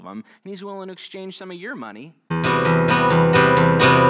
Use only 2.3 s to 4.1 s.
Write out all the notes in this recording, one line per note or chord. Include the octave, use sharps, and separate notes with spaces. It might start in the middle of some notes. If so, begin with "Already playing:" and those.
Already playing: E2
C3 G3 B3 F#4
E2
C3 G3 B3 F#4
E2
C3 G3 B3 F#4
E2
C3 G3 B3 F#4